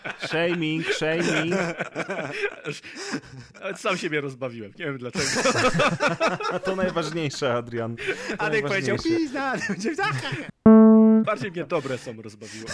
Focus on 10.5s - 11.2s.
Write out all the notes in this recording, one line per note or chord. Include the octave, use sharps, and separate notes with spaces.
A3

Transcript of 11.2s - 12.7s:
Bardziej mnie dobre są rozbawiło.